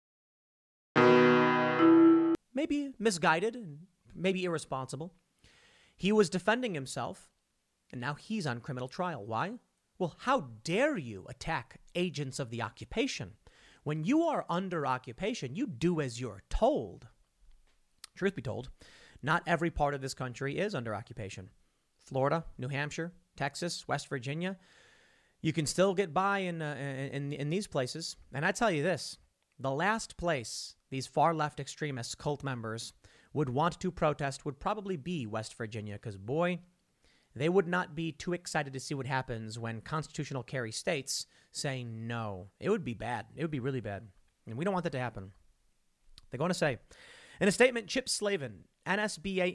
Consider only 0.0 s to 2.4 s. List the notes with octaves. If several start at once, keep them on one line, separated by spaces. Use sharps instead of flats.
B2 D#3
E4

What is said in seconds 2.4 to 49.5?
maybe misguided maybe irresponsible, he was defending himself and now he's on criminal trial. Why? Well, how dare you attack agents of the occupation? When you are under occupation, you do as you're told. Truth be told, not every part of this country is under occupation. Florida, New Hampshire, Texas, West Virginia, you can still get by in, uh, in, in these places. And I tell you this the last place these far left extremists, cult members, would want to protest would probably be West Virginia, because boy, they would not be too excited to see what happens when constitutional carry states say no. It would be bad. It would be really bad. And we don't want that to happen. They're going to say, in a statement, Chip Slaven, NSBA